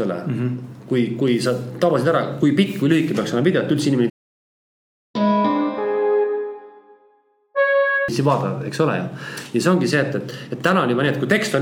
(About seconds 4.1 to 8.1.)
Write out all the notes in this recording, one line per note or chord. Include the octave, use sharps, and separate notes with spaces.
G#3 E4
C4 D4
G#4
C#5